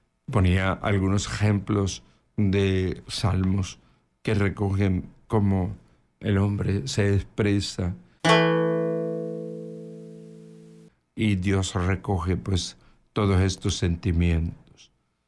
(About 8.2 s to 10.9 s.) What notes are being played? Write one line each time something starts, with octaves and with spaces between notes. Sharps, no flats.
E3 A3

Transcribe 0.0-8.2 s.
ponía algunos ejemplos de salmos que recogen cómo el hombre se expresa